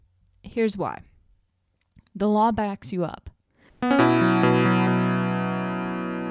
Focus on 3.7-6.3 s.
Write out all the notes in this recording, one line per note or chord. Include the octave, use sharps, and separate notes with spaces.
B3
C#4
B2 E4
F#3
B2
F#3
B2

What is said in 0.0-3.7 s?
Here's why the law backs you up.